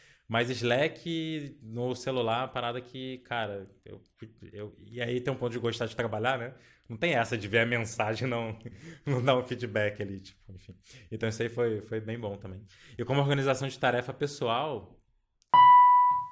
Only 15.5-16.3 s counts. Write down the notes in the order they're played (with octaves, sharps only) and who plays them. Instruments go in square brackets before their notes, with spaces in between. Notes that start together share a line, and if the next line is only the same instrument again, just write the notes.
[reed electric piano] B5